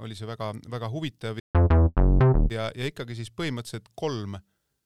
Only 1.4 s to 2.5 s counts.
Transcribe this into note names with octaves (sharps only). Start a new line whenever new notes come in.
F2
E2
F#1
C3
D#1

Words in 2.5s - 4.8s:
ja, ja ikkagi siis põhimõtteliselt kolm,